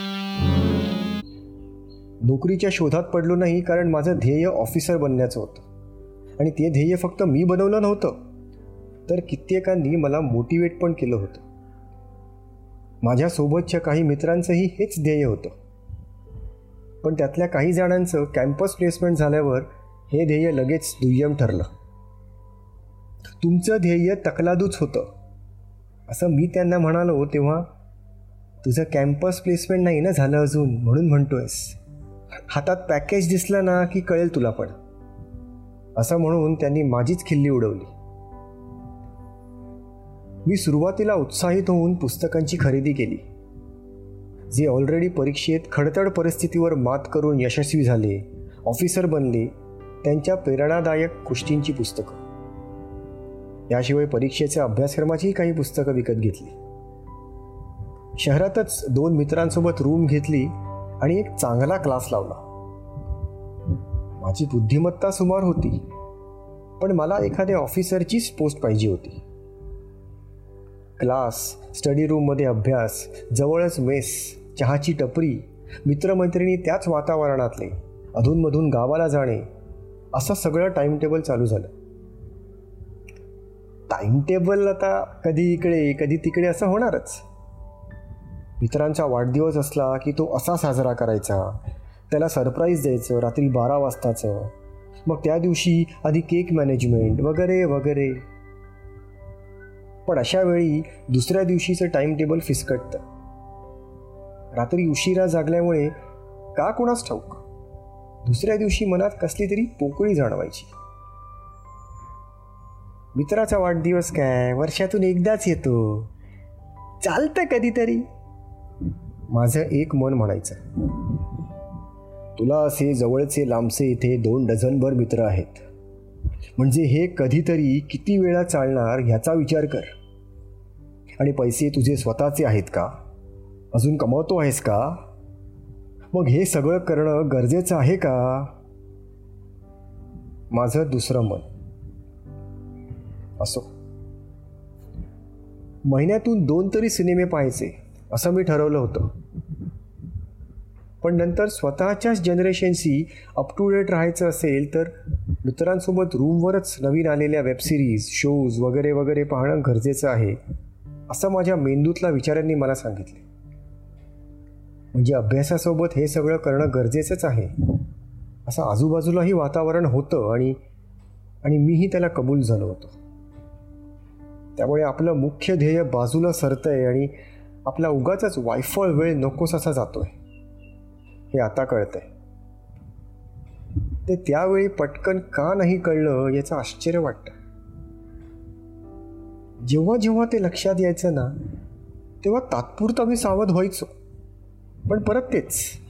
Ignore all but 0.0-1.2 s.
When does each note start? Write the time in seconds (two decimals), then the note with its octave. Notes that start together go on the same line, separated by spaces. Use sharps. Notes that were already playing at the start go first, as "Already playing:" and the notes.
Already playing: G3
0.37 F2 C#3 F#3
0.62 A3
0.70 G#3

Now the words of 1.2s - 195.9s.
नोकरीच्या शोधात पडलो नाही कारण माझं ध्येय ऑफिसर बनण्याचं होतं. आणि ते ध्येय फक्त मी बनवलं नव्हतं. तर कित्येकांनी मला मोटिवेट पण केलं होतं. माझ्यासोबतच्या काही मित्रांचंही हेच ध्येय होतं. पण त्यातल्या काही जणांचं कॅम्पस प्लेसमेंट झाल्यावर हे ध्येय लगेच दुय्यम ठरलं. तुमचं ध्येय तकलादूच होतं. असं मी त्यांना म्हणालो तेव्हा तुझं कॅम्पस प्लेसमेंट नाही ना झालं अजून? म्हणून म्हणतोयस. हातात पॅकेज दिसला ना की कळेल तुला पण. असं म्हणून त्यांनी माझीच खिल्ली उडवली. मी सुरुवातीला उत्साहित होऊन पुस्तकांची खरेदी केली. जे ऑलरेडी परीक्षेत खडतड परिस्थितीवर मात करून यशस्वी झाले ऑफिसर बनले त्यांच्या प्रेरणादायक गोष्टींची पुस्तकं. याशिवाय परीक्षेच्या अभ्यासक्रमाचीही काही पुस्तकं विकत घेतली. शहरातच दोन मित्रांसोबत रूम घेतली आणि एक चांगला क्लास लावला. माझी बुद्धिमत्ता सुमार होती पण मला एखाद्या ऑफिसरचीच पोस्ट पाहिजे होती. क्लास स्टडी रूममध्ये अभ्यास जवळच मेस चहाची टपरी मित्रमैत्रिणी त्याच वातावरणातले अधूनमधून गावाला जाणे असं सगळं टाईमटेबल चालू झालं. टाईमटेबल आता कधी इकडे कधी तिकडे असं होणारच. मित्रांचा वाढदिवस असला की तो असा साजरा करायचा त्याला सरप्राईज द्यायचं रात्री बारा वाजताचं. मग त्या दिवशी आधी केक मॅनेजमेंट वगैरे वगैरे. पण अशा वेळी दुसऱ्या दिवशीचं टाइम टेबल फिसकटतं. रात्री उशिरा जागल्यामुळे का कोणास ठाऊक? दुसऱ्या दिवशी मनात कसली तरी पोकळी जाणवायची. मित्राचा वाढदिवस काय? वर्षातून एकदाच येतो. चालतं कधीतरी. माझं एक मन म्हणायचं. तुला असे जवळचे लांबचे इथे दोन डझनभर मित्र आहेत. म्हणजे हे कधीतरी किती वेळा चालणार ह्याचा विचार कर. आणि पैसे तुझे स्वतःचे आहेत का? अजून कमवतो आहेस का? मग हे सगळं करणं गरजेचं आहे का? माझं दुसरं मन. असो. महिन्यातून दोन तरी सिनेमे पाहायचे असं मी ठरवलं होतं. पण नंतर स्वतःच्याच जनरेशनशी अप टू डेट राहायचं असेल तर मित्रांसोबत रूमवरच नवीन आलेल्या वेबसिरीज शोज वगैरे वगैरे पाहणं गरजेचं आहे असं माझ्या मेंदूतल्या विचारांनी मला सांगितले. म्हणजे अभ्यासासोबत हे सगळं करणं गरजेचंच आहे. असं आजूबाजूलाही वातावरण होतं आणि आणि मीही त्याला कबूल झालो होतो. त्यामुळे आपलं मुख्य ध्येय बाजूला सरतंय आणि आपला उगाचाच वायफळ वेळ नकोस असा जातोय. हे आता कळतंय. ते त्यावेळी पटकन का नाही कळलं याचं आश्चर्य वाटतं. जेव्हा जेव्हा ते लक्षात यायचं ना तेव्हा तात्पुरता मी सावध व्हायचो. पण परत तेच.